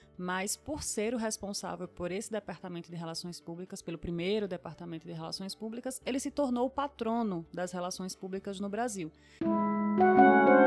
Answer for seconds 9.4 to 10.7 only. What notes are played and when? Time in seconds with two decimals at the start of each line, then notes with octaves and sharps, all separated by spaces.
9.41 G#3 E4
9.98 F#4 F#5
10.16 A3 C#4 F#5
10.46 D4 C5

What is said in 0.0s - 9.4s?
mas por ser o responsável por esse departamento de relações públicas, pelo primeiro departamento de relações públicas, ele se tornou o patrono das relações públicas no Brasil.